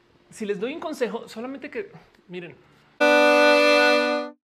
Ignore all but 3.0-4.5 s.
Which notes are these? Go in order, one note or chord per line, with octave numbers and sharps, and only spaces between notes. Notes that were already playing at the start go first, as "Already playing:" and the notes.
Already playing: B3 D4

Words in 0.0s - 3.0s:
si les doy un consejo, solamente que miren,